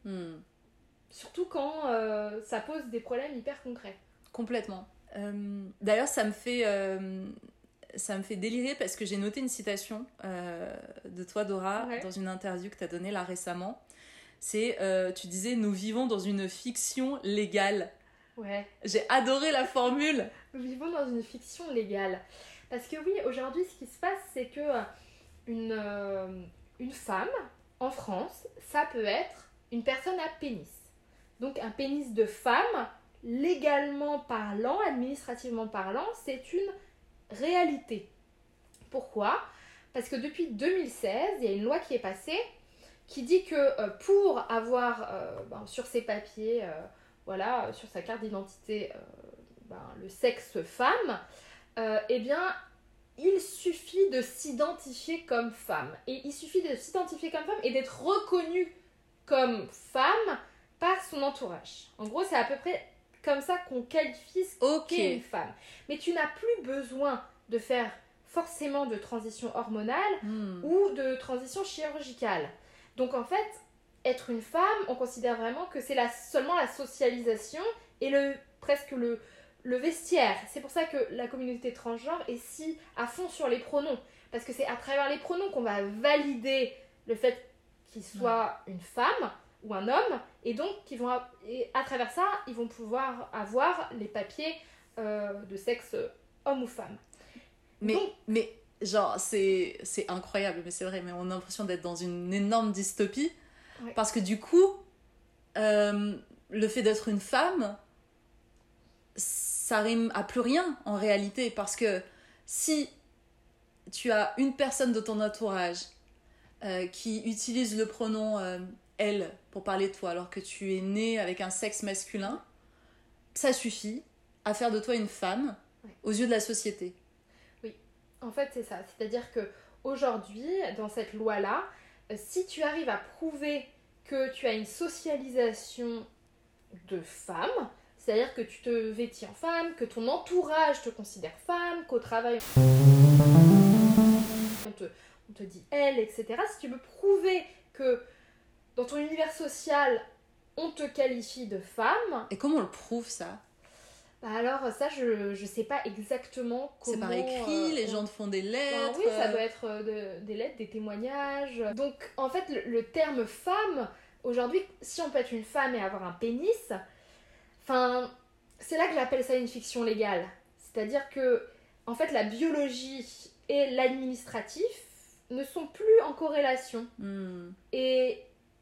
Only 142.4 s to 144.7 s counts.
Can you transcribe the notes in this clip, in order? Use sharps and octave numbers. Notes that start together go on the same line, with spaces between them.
C3
C#3
D3
D3
E3
G3
A3
A3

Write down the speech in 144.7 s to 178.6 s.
on te, on te dit elle, etc. Si tu veux prouver que dans ton univers social, on te qualifie de femme. Et comment on le prouve ça? Bah alors ça je, je sais pas exactement comment... C'est par écrit, euh, les gens te font des lettres Oui, ça doit être euh, des lettres, des témoignages. Donc en fait le terme femme, aujourd'hui si on peut être une femme et avoir un pénis, enfin c'est là que j'appelle ça une fiction légale. C'est-à-dire que, en fait, la biologie et l'administratif ne sont plus en corrélation. Hmm. Et,